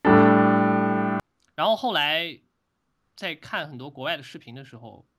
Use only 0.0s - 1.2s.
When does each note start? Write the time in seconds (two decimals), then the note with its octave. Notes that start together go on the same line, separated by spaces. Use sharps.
0.05 A2 G3 D4 A4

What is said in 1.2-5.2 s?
然后后来，在看很多国外的视频的时候，